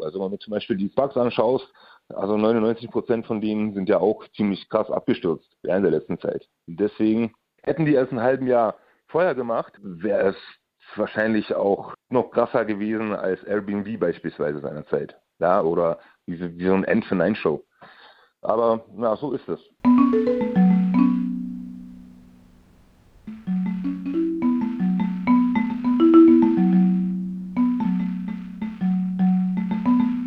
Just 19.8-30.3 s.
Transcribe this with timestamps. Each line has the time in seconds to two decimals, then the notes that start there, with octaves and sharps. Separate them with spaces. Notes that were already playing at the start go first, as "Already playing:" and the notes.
19.85 B3
19.98 C#4
20.13 A4
20.27 B4
20.41 A3
20.56 F#3
20.70 A3
20.94 B3
20.99 C#4
23.27 A3
23.47 F#3
23.66 A3
23.84 C#4
24.06 C#4
24.14 E4
24.42 B3
24.61 A3
24.80 F#3
25.00 A3
25.27 B3
25.56 A3
25.70 A3
25.85 B3
26.00 E4
26.14 E4
26.28 B3
26.42 A3
26.57 F#3
26.73 F#3
27.57 B3
27.80 A3
27.85 F#3
28.00 A3
28.28 A3
28.61 A3
28.81 F#3
29.19 F#3
29.57 A3
29.71 A3
29.86 B3
30.00 A3